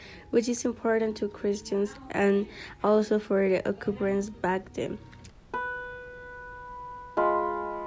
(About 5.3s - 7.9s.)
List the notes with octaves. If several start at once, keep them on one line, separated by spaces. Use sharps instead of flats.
B4
G#3 F4 B5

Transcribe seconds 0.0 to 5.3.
which is important to Christians and also for the occupants back then.